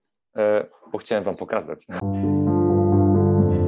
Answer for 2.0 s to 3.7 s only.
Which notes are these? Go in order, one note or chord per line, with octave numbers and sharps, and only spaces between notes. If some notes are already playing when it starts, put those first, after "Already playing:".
G2
D3
F3
G2
G2
D3
F2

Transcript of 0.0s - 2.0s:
E, bo chciałem Wam pokazać.